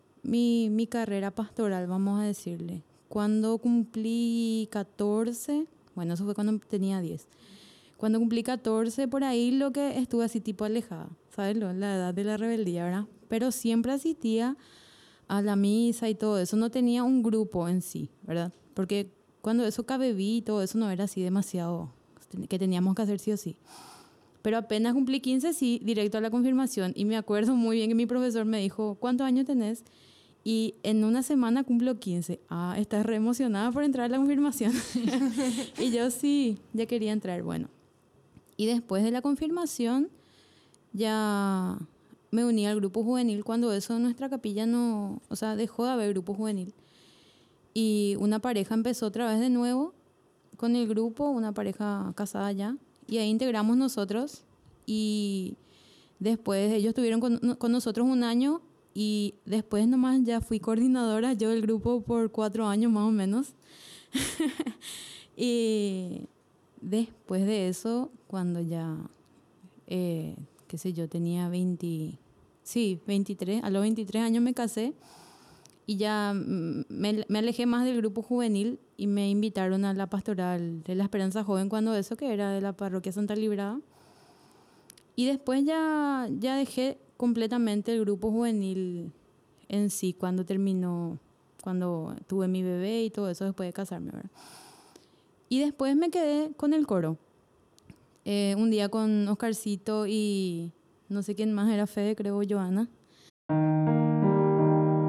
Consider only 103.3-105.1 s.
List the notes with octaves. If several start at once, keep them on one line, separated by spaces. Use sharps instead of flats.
D#3
A#3
G3
D#3